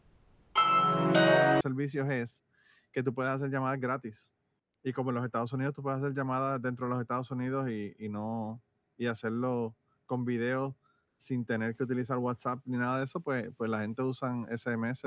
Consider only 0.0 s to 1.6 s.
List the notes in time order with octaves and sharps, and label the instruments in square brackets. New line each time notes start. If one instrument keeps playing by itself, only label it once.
[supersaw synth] C#3 E3 F#3 [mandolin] C6 E6
[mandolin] D#4 F#5